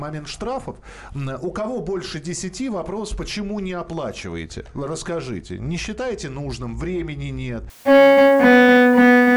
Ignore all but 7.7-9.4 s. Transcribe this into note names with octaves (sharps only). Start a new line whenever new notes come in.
C#4
B3
B3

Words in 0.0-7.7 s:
момент штрафов? Штрафов. У кого больше 10, вопрос, почему не оплачиваете? Расскажите. Не считаете нужным, времени нет.